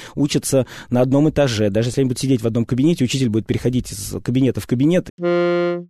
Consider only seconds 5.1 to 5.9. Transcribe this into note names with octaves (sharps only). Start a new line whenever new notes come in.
F3